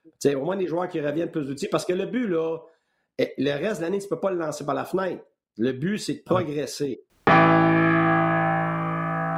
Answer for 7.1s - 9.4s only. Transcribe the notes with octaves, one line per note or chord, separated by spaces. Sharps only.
A1 E3 G5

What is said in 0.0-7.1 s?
Au moins des joueurs qui reviennent plus d'outils. Parce que le but, là, eh, le reste de l'année, tu ne peux pas le lancer par la fenêtre. Le but, c'est de progresser.